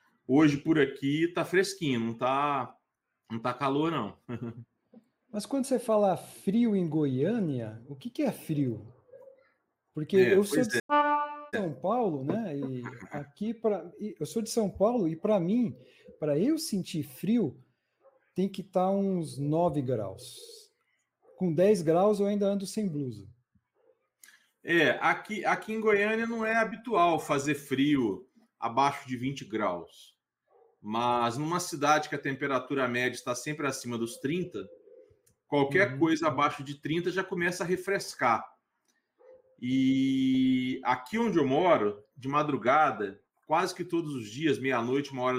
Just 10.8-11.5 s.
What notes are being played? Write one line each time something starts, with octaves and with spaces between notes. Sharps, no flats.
D4
D4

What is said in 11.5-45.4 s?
São Paulo, né? E aqui para eu sou de São Paulo e para mim, para eu sentir frio, tem que estar tá uns 9 graus. Com 10 graus eu ainda ando sem blusa. É, aqui, aqui em Goiânia não é habitual fazer frio abaixo de 20 graus. Mas numa cidade que a temperatura média está sempre acima dos 30, Qualquer uhum. coisa abaixo de 30 já começa a refrescar. E aqui onde eu moro, de madrugada, quase que todos os dias, meia-noite, uma hora